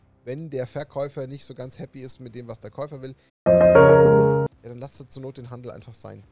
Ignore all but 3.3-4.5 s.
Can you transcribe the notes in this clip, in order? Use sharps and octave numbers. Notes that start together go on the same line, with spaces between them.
F2 C5 D#5
C5 D#5
C#3 A#4 C#5
A#4
G#3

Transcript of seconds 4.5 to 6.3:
ja, dann lasst zur Not den Handel einfach sein.